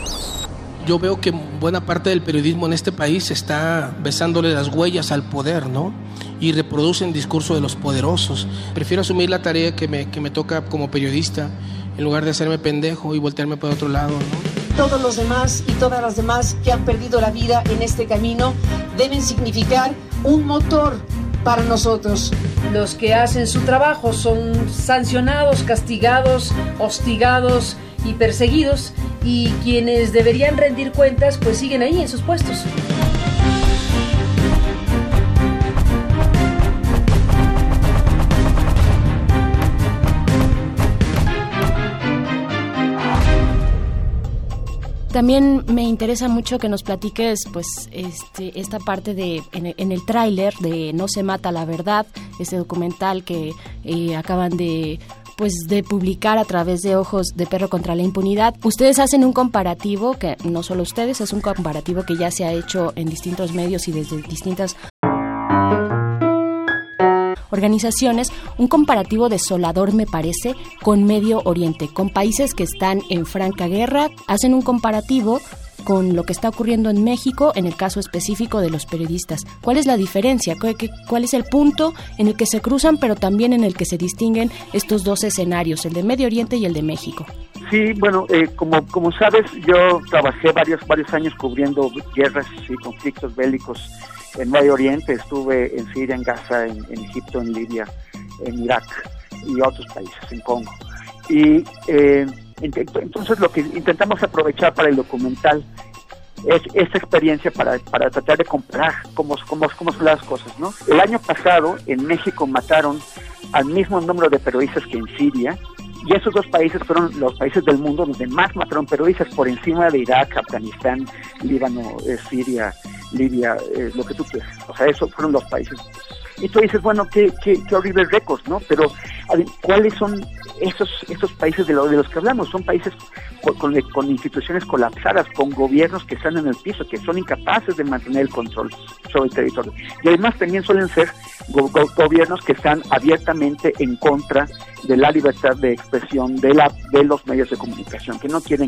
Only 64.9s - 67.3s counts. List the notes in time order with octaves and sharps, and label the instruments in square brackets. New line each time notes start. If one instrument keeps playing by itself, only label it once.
[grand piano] A1
G2
G#3
A#2
E4
G#6
F#3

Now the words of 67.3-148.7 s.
organizaciones, un comparativo desolador me parece con Medio Oriente, con países que están en franca guerra, hacen un comparativo con lo que está ocurriendo en México en el caso específico de los periodistas. ¿Cuál es la diferencia? ¿Cuál, es el punto en el que se cruzan, pero también en el que se distinguen estos dos escenarios, el de Medio Oriente y el de México? Sí, bueno, eh, como, como sabes, yo trabajé varios, varios años cubriendo guerras y conflictos bélicos en Medio Oriente. Estuve en Siria, en Gaza, en, en Egipto, en Libia, en Irak y otros países, en Congo. Y eh, entonces lo que intentamos aprovechar para el documental es esta experiencia para, para tratar de comparar cómo, cómo, cómo son las cosas, ¿no? El año pasado en México mataron al mismo número de periodistas que en Siria y esos dos países fueron los países del mundo donde más mataron periodistas por encima de Irak, Afganistán, Líbano, eh, Siria, Libia, eh, lo que tú quieras. O sea, esos fueron los países. Y tú dices, bueno, qué, qué, qué horribles récords, ¿no? Pero, ¿cuáles son esos, esos países de, lo- de los que hablamos? Son países con, con, instituciones colapsadas, con gobiernos que están en el piso, que son incapaces de mantener el control sobre el territorio. Y además también suelen ser go- go- gobiernos que están abiertamente en contra de la libertad de expresión de, la, de los medios de comunicación, que no quieren